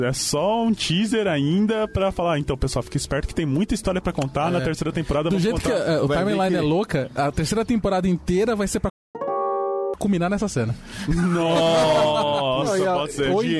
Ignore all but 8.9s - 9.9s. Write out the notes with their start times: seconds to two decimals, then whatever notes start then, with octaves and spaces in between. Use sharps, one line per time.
9.15 A#4
9.21 C#5
9.27 G4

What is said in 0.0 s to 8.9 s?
É só um teaser ainda pra falar, então, pessoal, fique esperto que tem muita história pra contar. É. Na terceira temporada Do jeito que contar. é, o Vai ver timeline que- é louca, a terceira temporada inteira vai ser pra